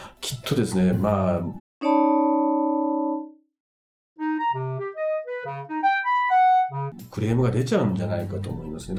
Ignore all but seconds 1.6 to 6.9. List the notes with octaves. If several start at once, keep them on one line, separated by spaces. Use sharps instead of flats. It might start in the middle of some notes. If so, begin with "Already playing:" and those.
C#4 D#4 C#5 D5 A5 B5
D#4
A#5
C3
G4
D#5
B4
C#3
D#4
G5
B5
F#5
C#3